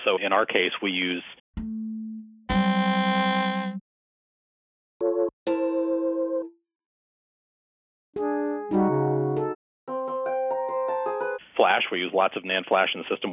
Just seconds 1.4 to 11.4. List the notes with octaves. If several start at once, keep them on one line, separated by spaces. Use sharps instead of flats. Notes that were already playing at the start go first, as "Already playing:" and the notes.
A3
F#3 G3 C4
F4 A4 C#5
E4 A#4 C5 A5
D4 G#4
G3 D#4 F#4
C#3
A4
C4
C4
G5
A#5
C5
A5
G#4
B4